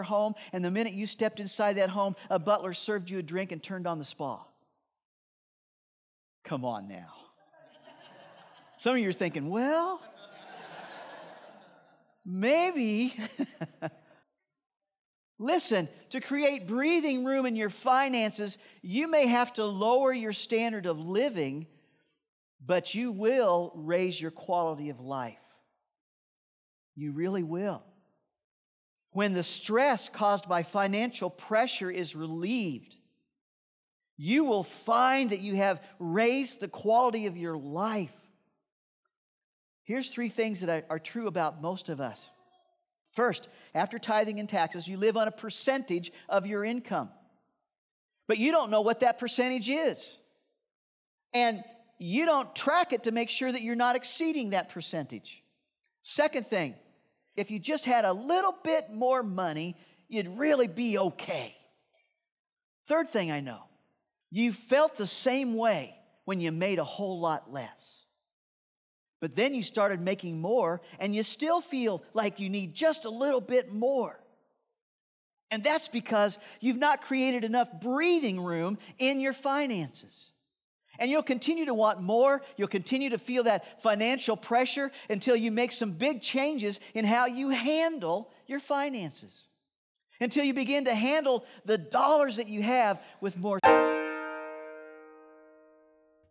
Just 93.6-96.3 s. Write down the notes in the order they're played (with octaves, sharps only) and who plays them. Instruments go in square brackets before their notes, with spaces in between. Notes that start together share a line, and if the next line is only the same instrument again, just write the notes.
[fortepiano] D#4 A#4 C5 G5 A5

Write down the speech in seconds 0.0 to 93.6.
home, and the minute you stepped inside that home, a butler served you a drink and turned on the spa? Come on now. Some of you are thinking, well, maybe. Listen, to create breathing room in your finances, you may have to lower your standard of living, but you will raise your quality of life. You really will. When the stress caused by financial pressure is relieved, you will find that you have raised the quality of your life. Here's three things that are true about most of us. First, after tithing and taxes, you live on a percentage of your income. But you don't know what that percentage is. And you don't track it to make sure that you're not exceeding that percentage. Second thing, if you just had a little bit more money, you'd really be okay. Third thing I know, you felt the same way when you made a whole lot less. But then you started making more and you still feel like you need just a little bit more. And that's because you've not created enough breathing room in your finances. And you'll continue to want more. You'll continue to feel that financial pressure until you make some big changes in how you handle your finances. Until you begin to handle the dollars that you have with more